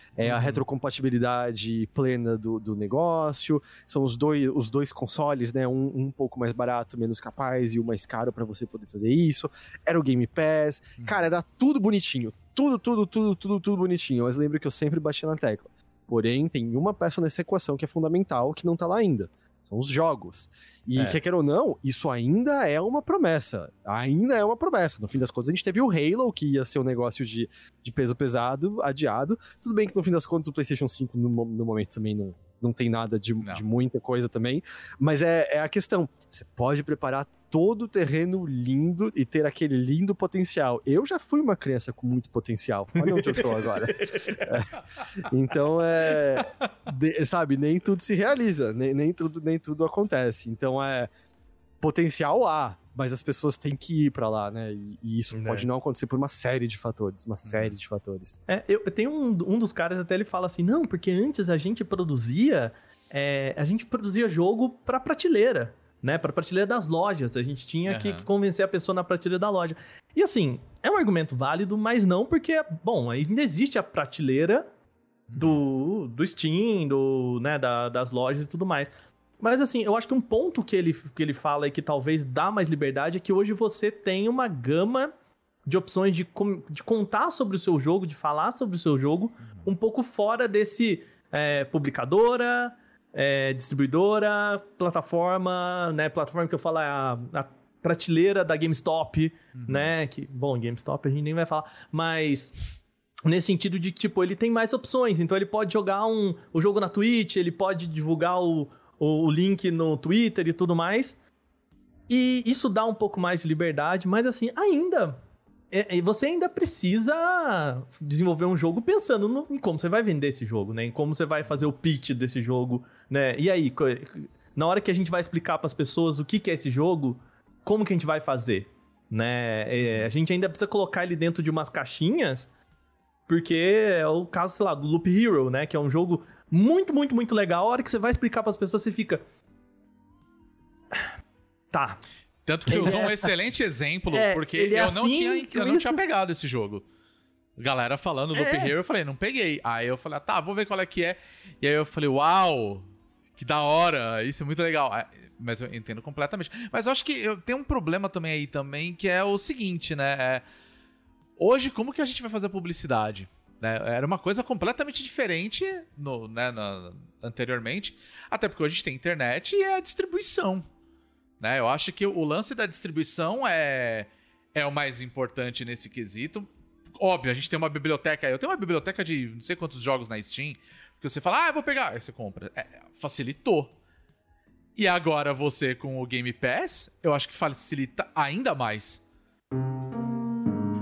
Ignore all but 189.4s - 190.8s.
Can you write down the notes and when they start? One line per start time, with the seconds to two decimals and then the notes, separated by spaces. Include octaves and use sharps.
189.51 C3
189.92 A#3
190.46 G#2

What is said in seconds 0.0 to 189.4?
é a retrocompatibilidade plena do, do negócio, são os dois, os dois consoles, né? Um, um pouco mais barato, menos capaz, e o mais caro para você poder fazer isso. Era o Game Pass. Cara, era tudo bonitinho. Tudo, tudo, tudo, tudo, tudo bonitinho. Mas lembro que eu sempre bati na tecla. Porém, tem uma peça nessa equação que é fundamental, que não tá lá ainda. São os jogos. E, É. quer queira ou não, isso ainda é uma promessa. Ainda é uma promessa. No fim das contas, a gente teve o Halo, que ia ser um negócio de, de peso pesado, adiado. Tudo bem que no fim das contas o PlayStation 5 no, no momento também não, não tem nada de, de muita coisa também. Mas é, é a questão. Você pode preparar todo o terreno lindo e ter aquele lindo potencial. Eu já fui uma criança com muito potencial. Olha onde eu tô agora. É. Então, é. de- sabe, nem tudo se realiza, nem, nem, tudo, nem tudo acontece. Então, é. Potencial há, mas as pessoas têm que ir pra lá, né? E, e isso Né. pode não acontecer por uma série de fatores. Uma série de fatores. É, eu, eu tenho um, um dos caras até ele fala assim, não, porque antes a gente produzia, é, a gente produzia jogo pra prateleira, né, pra prateleira das lojas, a gente tinha que, Aham. que convencer a pessoa na prateleira da loja. E assim, é um argumento válido, mas não porque, bom, ainda existe a prateleira do, do Steam, do, né, da- das lojas e tudo mais. Mas assim, eu acho que um ponto que ele, que ele fala e que talvez dá mais liberdade é que hoje você tem uma gama de opções de, de contar sobre o seu jogo, de falar sobre o seu jogo, um pouco fora desse é, publicadora, é, distribuidora, plataforma, né? Plataforma que eu falo é a, a prateleira da GameStop, né? Que, bom, GameStop a gente nem vai falar, mas nesse sentido de que, tipo, ele tem mais opções, então ele pode jogar um, o jogo na Twitch, ele pode divulgar o, o, o link no Twitter e tudo mais. E isso dá um pouco mais de liberdade, mas assim, ainda. É- é, você ainda precisa desenvolver um jogo pensando no- em como você vai vender esse jogo, né? Em como você vai fazer o pitch desse jogo, né? E aí, na hora que a gente vai explicar para as pessoas o que, que é esse jogo, como que a gente vai fazer, né? É, a gente ainda precisa colocar ele dentro de umas caixinhas, porque é o caso, sei lá, do Loop Hero, né? Que é um jogo muito, muito, muito legal. A hora que você vai explicar para as pessoas, você fica. Tá, Tanto que você usou um é- excelente exemplo, É, porque é eu, não assim, tinha, com eu não isso- tinha pegado esse jogo. Galera falando Loop É. Hero, eu falei, não peguei. Aí eu falei, ah, tá, vou ver qual é que é. E aí eu falei, uau, que da hora, isso é muito legal. Ah, Mas eu entendo completamente. Mas eu acho que eu tenho um problema também aí também, que é o seguinte, né? É, hoje, como que a gente vai fazer a publicidade? né? Era uma coisa completamente diferente no, né, na- anteriormente. Até porque hoje a gente tem internet e é a distribuição. Né? Eu acho que o lance da distribuição é, é o mais importante nesse quesito. Óbvio, a gente tem uma biblioteca. Eu tenho uma biblioteca de não sei quantos jogos na Steam. Que você fala, ah, eu vou pegar. Aí você compra. É, facilitou. E agora você com o Game Pass, eu acho que facilita ainda mais.